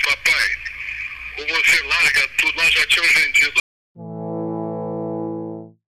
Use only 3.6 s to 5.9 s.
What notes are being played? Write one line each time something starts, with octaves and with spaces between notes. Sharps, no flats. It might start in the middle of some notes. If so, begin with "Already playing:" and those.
A2 E3